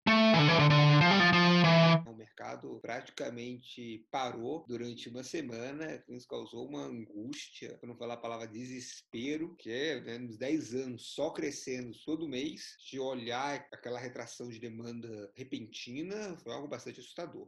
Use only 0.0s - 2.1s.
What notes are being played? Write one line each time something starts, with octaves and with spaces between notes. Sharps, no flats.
A3
E3
D3
E3
D3
D3
F3
G3
F3
F3
E3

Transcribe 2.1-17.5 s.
O mercado praticamente parou durante uma semana, isso causou uma angústia, para não falar a palavra desespero, que é né, nos 10 anos só crescendo todo mês, de olhar aquela retração de demanda repentina, foi algo bastante assustador.